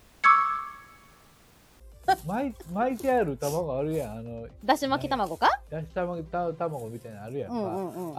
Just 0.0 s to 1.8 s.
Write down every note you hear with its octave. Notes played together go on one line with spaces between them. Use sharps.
C#6 D6 E6 G#6 C#7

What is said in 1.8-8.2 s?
巻い巻いてある卵あるやん。あのだし巻き卵か？だし卵た卵みたいなのあるやんか、うんうんうん。